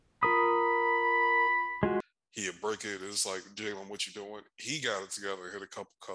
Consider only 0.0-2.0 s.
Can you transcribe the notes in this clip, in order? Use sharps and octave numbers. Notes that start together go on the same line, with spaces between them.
F4 A#4 B5 D#6
G#3 F4 F#4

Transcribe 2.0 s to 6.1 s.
he'd break it. It's like Jalen, what you doing? He got it together, hit a couple